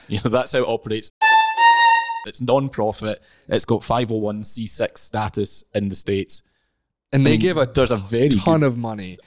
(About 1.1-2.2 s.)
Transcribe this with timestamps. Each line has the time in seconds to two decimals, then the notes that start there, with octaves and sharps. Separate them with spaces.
1.22 A5
1.58 A#5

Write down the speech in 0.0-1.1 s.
You know, that's how it operates.